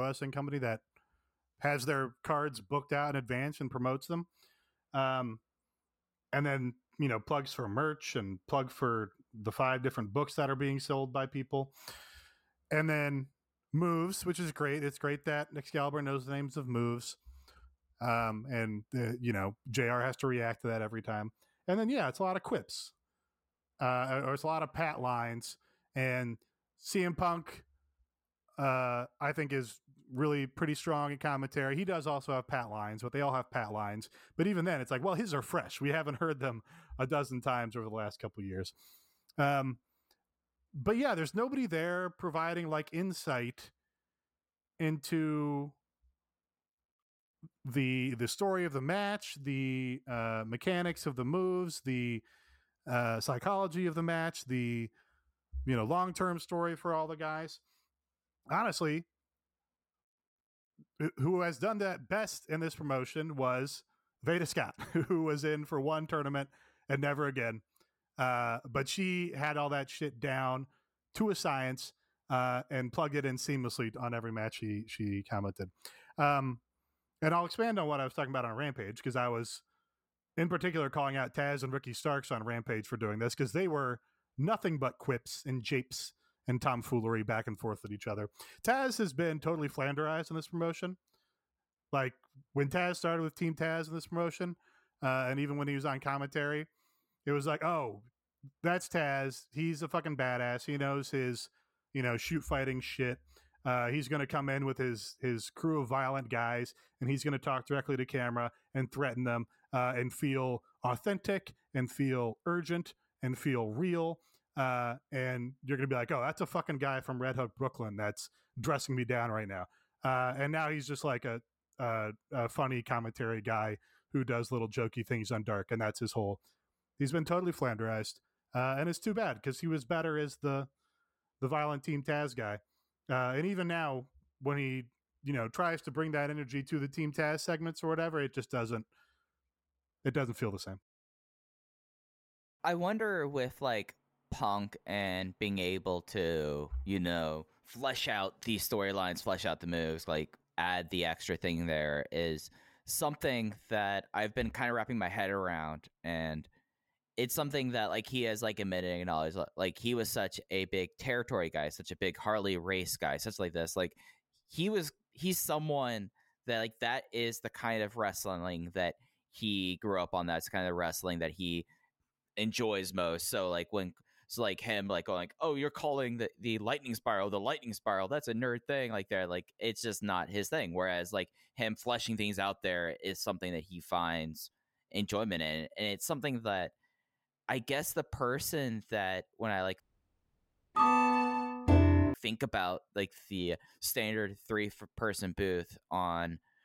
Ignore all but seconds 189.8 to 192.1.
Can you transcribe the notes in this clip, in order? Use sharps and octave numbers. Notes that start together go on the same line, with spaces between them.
B3 A5 D6 D#6
F2 C3 D4 E4